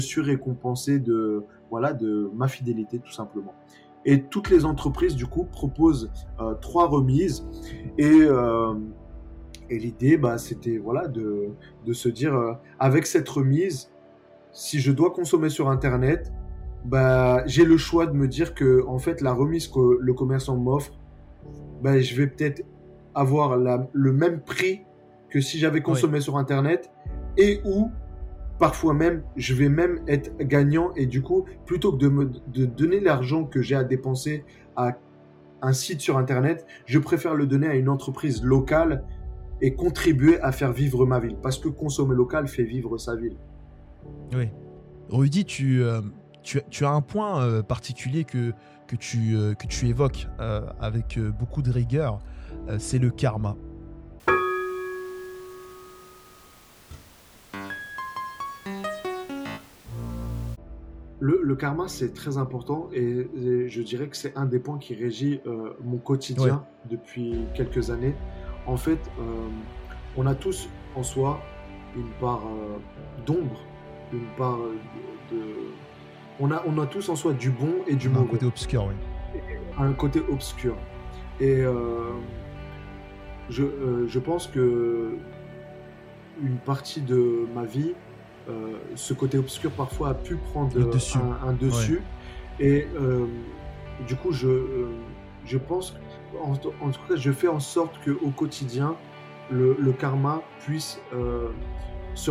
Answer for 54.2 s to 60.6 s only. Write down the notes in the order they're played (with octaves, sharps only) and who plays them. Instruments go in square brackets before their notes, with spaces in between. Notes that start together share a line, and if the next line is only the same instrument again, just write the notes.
[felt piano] F#4 C#6 D#6 G#6 D7
[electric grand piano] G2
G#6
C6
C6
C#6
G3
D#5
F#4
C#4
A1
[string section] A#1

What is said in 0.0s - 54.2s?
suis récompensé de voilà de ma fidélité tout simplement. Et toutes les entreprises du coup proposent euh, trois remises. Et euh, et l'idée bah c'était voilà de de se dire euh, avec cette remise si je dois consommer sur internet bah j'ai le choix de me dire que en fait la remise que le commerçant m'offre bah je vais peut-être avoir la, le même prix que si j'avais consommé sur internet et où parfois même je vais même être gagnant et du coup plutôt que de me de donner l'argent que j'ai à dépenser à un site sur internet, je préfère le donner à une entreprise locale et contribuer à faire vivre ma ville parce que consommer local fait vivre sa ville. Oui. Rudy, tu, euh, tu, tu, as un point euh, particulier euh, que tu évoques avec beaucoup de rigueur, c'est le karma.